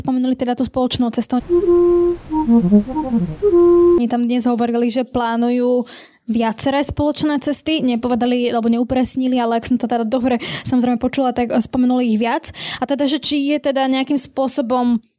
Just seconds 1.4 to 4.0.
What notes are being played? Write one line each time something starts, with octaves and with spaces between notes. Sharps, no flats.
F4
G#4
F4
D#4
A#3
F3
G#3
C4
D#4
C4
A#3
F3
D#3
G#4
F4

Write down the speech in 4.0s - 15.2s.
oni tam dnes hovorili hovorili, že plánujú viaceré spoločné cesty, nepovedali alebo neupresnili, ale ak som to teda dobre samozrejme počula, tak spomenuli ich viac. A teda, že či je teda nejakým spôsobom